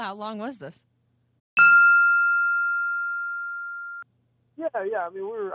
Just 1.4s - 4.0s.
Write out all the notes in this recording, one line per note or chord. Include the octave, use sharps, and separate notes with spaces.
F6 E7